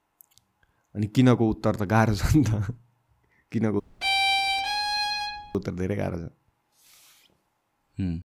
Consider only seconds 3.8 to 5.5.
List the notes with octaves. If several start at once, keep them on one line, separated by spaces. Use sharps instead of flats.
G5
G#5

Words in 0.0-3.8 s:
अनि किनको उत्तर त गाह्रो छ नि त। किनको